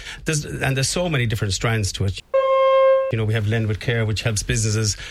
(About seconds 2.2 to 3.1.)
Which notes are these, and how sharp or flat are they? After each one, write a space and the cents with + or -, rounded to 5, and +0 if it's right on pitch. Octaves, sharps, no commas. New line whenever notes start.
C5 +30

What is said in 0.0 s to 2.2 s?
there's and there's so many different strands to it.